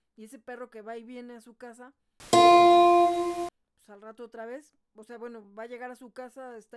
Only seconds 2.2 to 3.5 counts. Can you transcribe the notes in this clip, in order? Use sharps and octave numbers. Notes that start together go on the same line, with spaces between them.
F4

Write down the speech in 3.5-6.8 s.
pues al rato otra vez, o sea, bueno, va a llegar a su casa, está